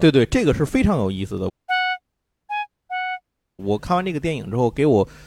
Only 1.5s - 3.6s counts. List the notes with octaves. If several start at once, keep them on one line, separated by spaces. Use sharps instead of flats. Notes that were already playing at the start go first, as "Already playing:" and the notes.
F#5
G#5
F#5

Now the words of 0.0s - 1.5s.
对对，这个是非常有意思的。